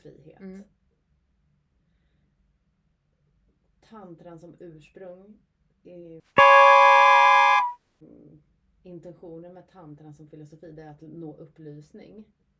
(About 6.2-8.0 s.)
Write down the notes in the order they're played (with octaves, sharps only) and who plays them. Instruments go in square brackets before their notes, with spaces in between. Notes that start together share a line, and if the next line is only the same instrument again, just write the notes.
[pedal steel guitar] C#5 [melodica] G#5 C6 D6 [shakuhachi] B5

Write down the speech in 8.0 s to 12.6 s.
intentionen med tantran som filosofi, det är att nå upplysning.